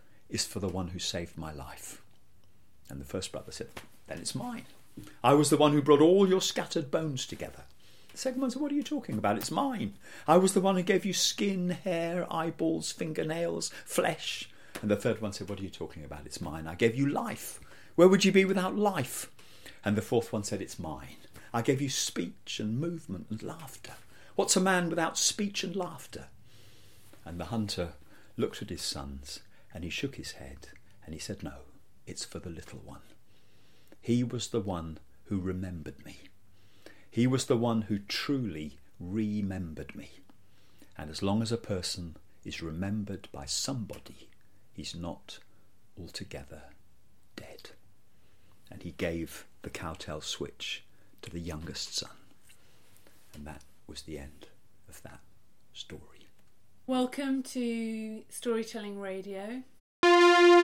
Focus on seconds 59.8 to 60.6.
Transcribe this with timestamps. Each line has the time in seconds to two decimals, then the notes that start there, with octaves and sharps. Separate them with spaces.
60.03 F4
60.21 F4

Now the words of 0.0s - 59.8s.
is for the one who saved my life. And the first brother said, Then it's mine. I was the one who brought all your scattered bones together. The second one said, What are you talking about? It's mine. I was the one who gave you skin, hair, eyeballs, fingernails, flesh. And the third one said, What are you talking about? It's mine. I gave you life. Where would you be without life? And the fourth one said, It's mine. I gave you speech and movement and laughter. What's a man without speech and laughter? And the hunter looked at his sons and he shook his head and he said, No, it's for the little one. He was the one who remembered me. He was the one who truly remembered me. And as long as a person is remembered by somebody, he's not altogether dead. And he gave the cowtail switch to the youngest son. And that was the end of that story. Welcome to Storytelling Radio,